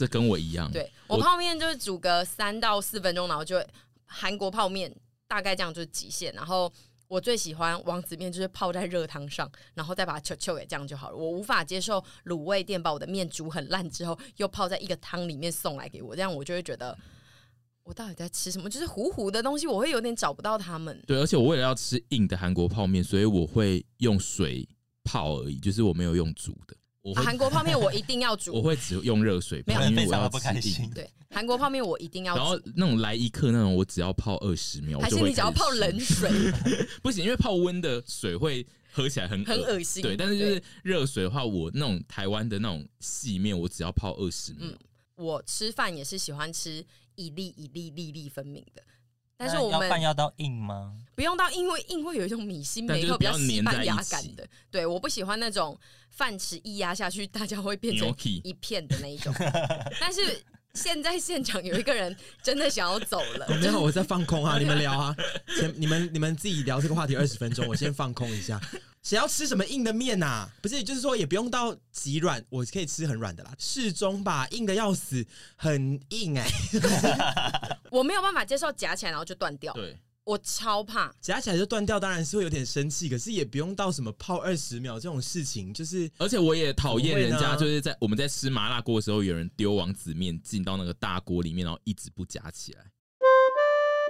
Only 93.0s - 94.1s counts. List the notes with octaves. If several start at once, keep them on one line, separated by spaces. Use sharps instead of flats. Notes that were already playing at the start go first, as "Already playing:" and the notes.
C5
D5